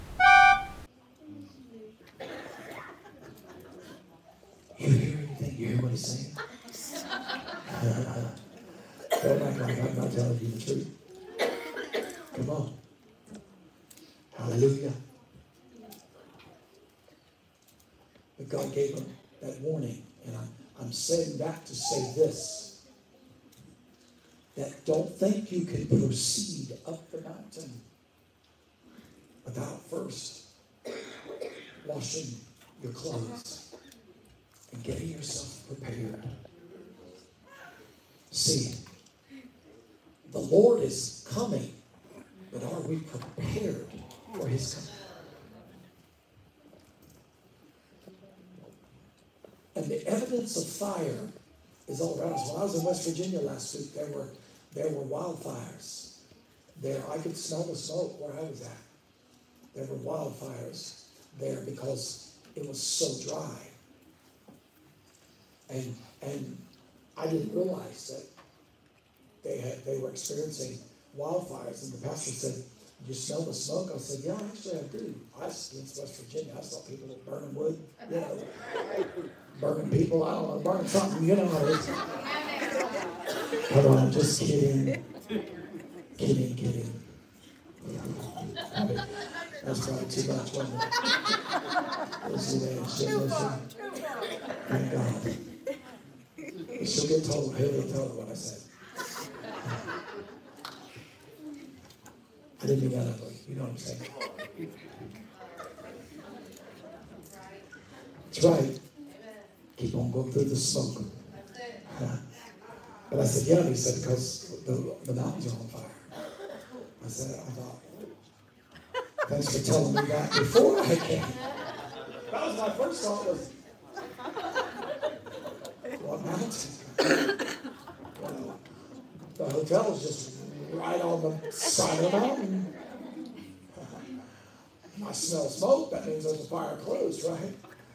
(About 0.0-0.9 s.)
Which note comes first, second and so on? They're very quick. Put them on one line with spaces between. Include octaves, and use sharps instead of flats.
F#5 G5 D6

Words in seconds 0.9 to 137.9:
you hear anything? You hear what he's saying? Don't act like I'm not telling you the truth. Come on. Hallelujah. But God gave him that warning. And I'm, I'm saying that to say this that don't think you can proceed up the mountain without first washing your clothes and getting yourself prepared. See, Lord is coming, but are we prepared for his coming? And the evidence of fire is all around us. When I was in West Virginia last week, there were there were wildfires. There, I could smell the smoke where I was at. There were wildfires there because it was so dry. And and I didn't realize that they had they were experiencing wildfires. And the pastor said, "You smell the smoke?" I said, "Yeah, actually I do. I in West Virginia. I saw people burning wood, you know, burning people. I don't know, burning something, you know." Come on, I'm just kidding. Kidding, kidding. That's probably too much, wasn't it? Listen, man, listen. Thank God. She'll get told, he'll get told what I said. You know what I'm saying? That's right. Keep on going through the smoke. But I said, yeah. he said, because the, the mountains are on fire. I said, I thought, thanks for telling me that before I came. That was my first thought was, what mountains? well, the hotel is just right on the side of the mountain. I smell smoke, that means there's a fire close, right?